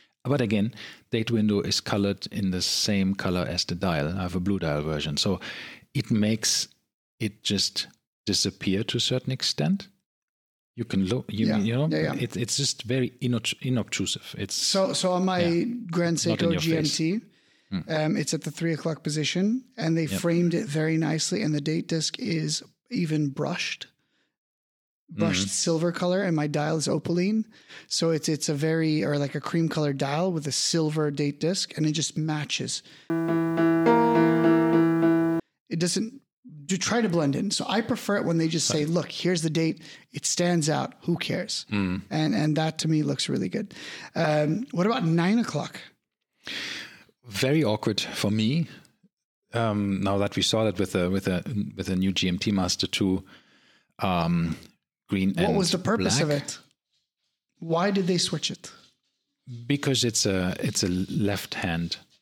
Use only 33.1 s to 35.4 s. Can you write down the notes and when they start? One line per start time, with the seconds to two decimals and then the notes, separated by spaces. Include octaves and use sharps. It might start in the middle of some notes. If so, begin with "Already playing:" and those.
Already playing: E3
33.28 E3
33.57 E3
33.86 A#3
34.15 E3
34.44 E3
34.73 E3
35.02 E3